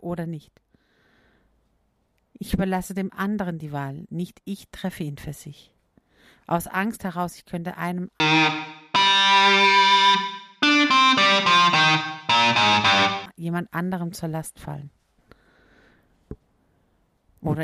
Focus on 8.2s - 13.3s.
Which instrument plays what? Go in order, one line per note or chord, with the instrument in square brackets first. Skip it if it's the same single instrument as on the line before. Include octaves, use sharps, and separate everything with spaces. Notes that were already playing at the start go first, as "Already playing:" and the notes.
Already playing: [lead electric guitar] D#3
G3
D4
C4
G3
F3
D#3
A#2
G#2
G2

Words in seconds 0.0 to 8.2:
oder nicht. Ich überlasse dem anderen die Wahl, nicht ich treffe ihn für sich. Aus Angst heraus, ich könnte einem